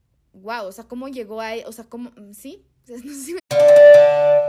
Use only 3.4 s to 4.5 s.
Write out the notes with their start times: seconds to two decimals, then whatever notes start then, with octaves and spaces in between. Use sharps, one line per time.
3.51 D3 F4
3.60 D4
3.68 C4
3.76 D4
3.94 D3